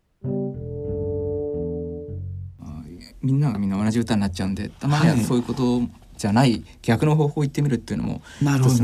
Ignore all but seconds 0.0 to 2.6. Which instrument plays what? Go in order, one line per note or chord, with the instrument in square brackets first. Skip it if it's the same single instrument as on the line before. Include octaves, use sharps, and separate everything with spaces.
[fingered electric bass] C#3 B3 [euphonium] G3
[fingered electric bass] E1 [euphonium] D3
[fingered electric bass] G#1 C#2 F#2
E2
F#1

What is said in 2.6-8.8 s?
みんながみんな同じ歌になっちゃうんでたまにはそういうことをじゃない逆の方法を言ってみるっていうのもなるほど。